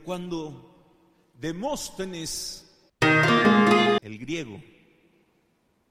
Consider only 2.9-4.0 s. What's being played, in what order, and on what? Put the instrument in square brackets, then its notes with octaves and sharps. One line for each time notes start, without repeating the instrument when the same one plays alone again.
[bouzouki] D#3
A#3 F4
[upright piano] G#3 [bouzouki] A#3
[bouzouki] F4 G#4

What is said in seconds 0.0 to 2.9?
cuando Demóstenes,